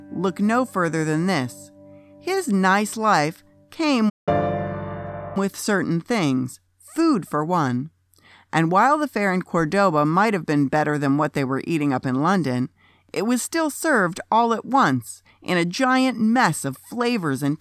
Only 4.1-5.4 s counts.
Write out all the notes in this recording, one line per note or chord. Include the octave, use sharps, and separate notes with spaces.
A1 G2 D3 F3 D5 F5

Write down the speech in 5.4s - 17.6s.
with certain things, food for one. And while the fare in Cordoba might have been better than what they were eating up in London, it was still served all at once in a giant mess of flavors and